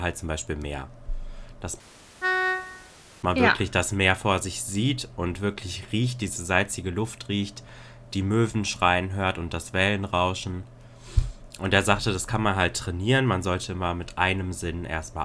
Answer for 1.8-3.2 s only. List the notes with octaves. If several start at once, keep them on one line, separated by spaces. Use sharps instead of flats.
F#4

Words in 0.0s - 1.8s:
halt zum Beispiel Meer. Dass